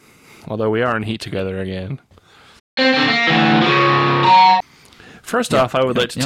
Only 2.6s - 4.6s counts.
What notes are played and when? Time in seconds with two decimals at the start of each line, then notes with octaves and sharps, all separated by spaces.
2.78 C4
2.94 D3 C4
3.08 A#3
3.27 D2 E3
3.62 C#3 F3
4.24 F#5 A#5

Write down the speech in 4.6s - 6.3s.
First Yeah, off, I would yeah, like to yeah.